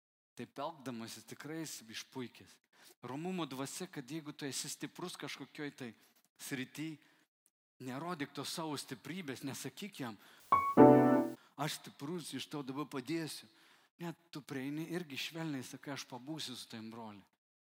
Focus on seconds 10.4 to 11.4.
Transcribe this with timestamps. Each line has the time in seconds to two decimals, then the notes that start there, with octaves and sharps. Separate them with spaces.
10.52 C#6
10.77 C3 B3 D4 E4 F#4 A4